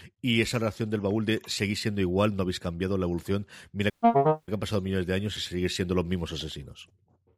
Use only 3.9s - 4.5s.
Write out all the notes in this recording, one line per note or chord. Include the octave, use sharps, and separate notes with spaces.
A#3
C#3
D#3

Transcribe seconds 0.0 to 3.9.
y esa reacción del baúl de seguir siendo igual, no habéis cambiado la evolución, mira